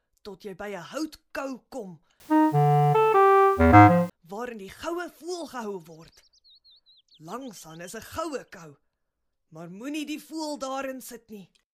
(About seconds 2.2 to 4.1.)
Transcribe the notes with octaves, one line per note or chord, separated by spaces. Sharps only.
D#4
D3
A4
G4
E2
G#2
F3